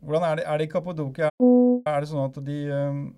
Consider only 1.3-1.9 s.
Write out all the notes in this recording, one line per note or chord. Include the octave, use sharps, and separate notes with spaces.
B3